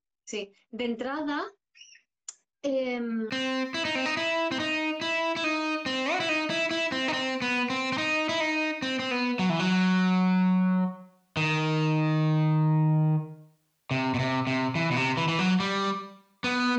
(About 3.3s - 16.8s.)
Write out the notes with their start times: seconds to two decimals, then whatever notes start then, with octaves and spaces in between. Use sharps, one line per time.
3.32 C4
3.74 E4
3.85 D#4
3.95 C4
4.06 D#4
4.17 E4
4.51 C4
4.60 D#4
5.01 E4
5.36 E4
5.44 D#4
5.86 C4
6.13 F#4
6.20 E4
6.29 D#4
6.50 E4
6.71 E4
6.92 C4
7.08 D#4
7.13 C4
7.42 B3
7.70 C4
7.92 C4
7.98 D#4
8.29 E4
8.40 D#4
8.82 C4
8.99 C4
9.11 B3
9.39 F#3
9.50 E3
9.59 F#3
11.37 D#3
13.91 C3
14.14 B2
14.19 C3
14.47 C3
14.75 E3
14.91 B2
14.96 C3
15.17 E3
15.28 E3
15.39 F#3
15.60 G3
16.44 B3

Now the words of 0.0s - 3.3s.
Sí, de entrada, em,